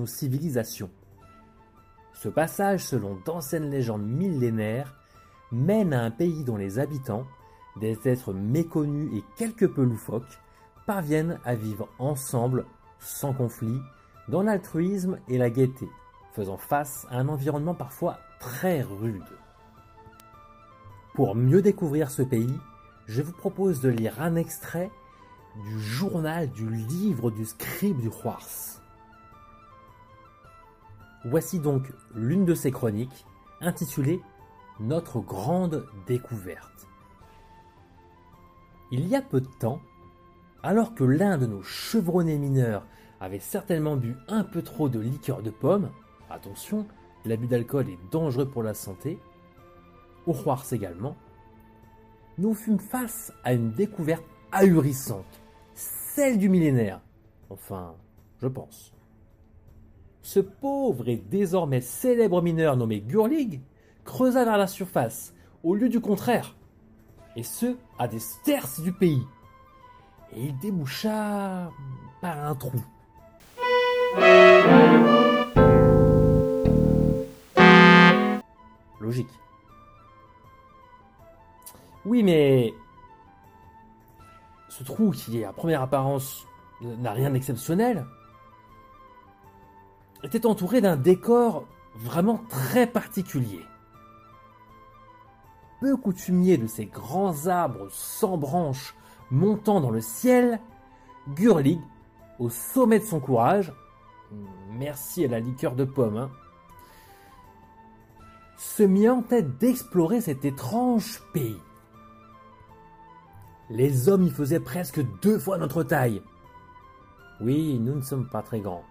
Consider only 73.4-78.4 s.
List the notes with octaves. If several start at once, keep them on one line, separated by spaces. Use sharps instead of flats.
B4
F#3 F#4 C#5 D#5 E5
D#3 F3 A3 A#3 C4
B3 D5
D#1 G#1 B2 C4 A4 C5
D#1
F3 G#3 B3 F#4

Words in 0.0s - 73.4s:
civilisations. Ce passage, selon d'anciennes légendes millénaires, mène à un pays dont les habitants, des êtres méconnus et quelque peu loufoques, parviennent à vivre ensemble, sans conflit, dans l'altruisme et la gaieté, faisant face à un environnement parfois très rude. Pour mieux découvrir ce pays, je vous propose de lire un extrait du journal du livre du scribe du Roars. Voici donc l'une de ces chroniques, intitulée Notre grande découverte. Il y a peu de temps, alors que l'un de nos chevronnés mineurs avait certainement bu un peu trop de liqueur de pomme, attention, l'abus d'alcool est dangereux pour la santé, au Roars également, nous fûmes face à une découverte ahurissante, celle du millénaire. Enfin, je pense ce pauvre et désormais célèbre mineur nommé Gurlig creusa vers la surface, au lieu du contraire, et ce, à des sterces du pays. Et il déboucha par un trou.